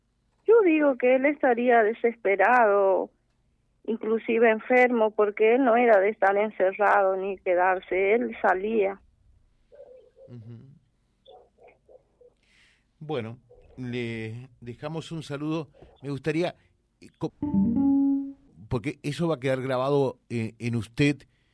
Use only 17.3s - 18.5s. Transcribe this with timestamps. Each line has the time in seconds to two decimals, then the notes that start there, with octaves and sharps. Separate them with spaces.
17.42 D4
17.54 G3
17.65 A#3
17.76 C#4